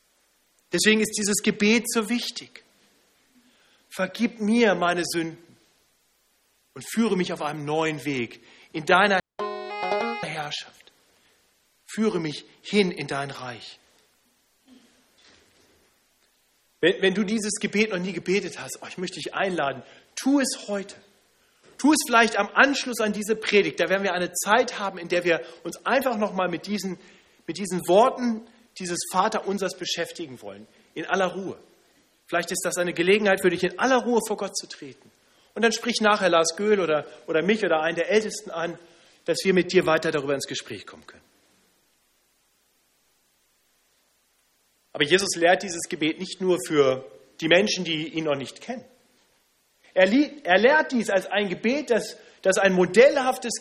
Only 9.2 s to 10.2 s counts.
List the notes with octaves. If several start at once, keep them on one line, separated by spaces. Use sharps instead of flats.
G#3 F#4
G#4
F#3
G#3
A#3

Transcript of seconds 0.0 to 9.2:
Deswegen ist dieses Gebet so wichtig. Vergib mir meine Sünden und führe mich auf einem neuen Weg in deiner